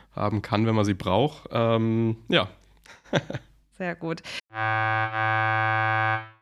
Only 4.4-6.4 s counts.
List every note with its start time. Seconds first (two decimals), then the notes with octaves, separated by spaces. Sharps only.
4.52 A2
5.10 A2